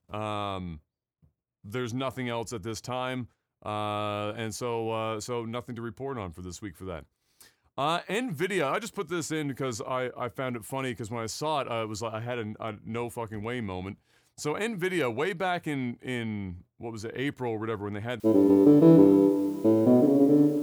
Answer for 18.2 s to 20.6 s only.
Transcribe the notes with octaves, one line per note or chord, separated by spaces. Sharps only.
A2
G2
G2
D3
E3
G2
A2
B2
D3
C#3
C#3
D3